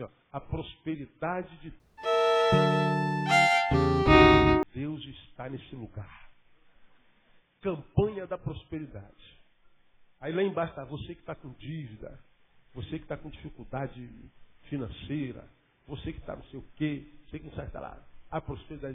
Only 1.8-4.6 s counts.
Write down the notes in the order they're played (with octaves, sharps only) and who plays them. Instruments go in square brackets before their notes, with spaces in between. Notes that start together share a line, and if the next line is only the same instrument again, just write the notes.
[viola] A#4 E5 [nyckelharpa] A5
[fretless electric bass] D3 F#3
[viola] F5 G5
[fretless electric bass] E2 C#3 [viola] G4
[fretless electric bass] G#1 D2 C#3 [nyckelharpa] D#4 F#4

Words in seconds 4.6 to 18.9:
Deus está nesse lugar. Campanha da prosperidade. Aí lá embaixo está você que está com dívida, você que está com dificuldade financeira, você que está não sei o quê, você que não sabe estar lá. A prosperidade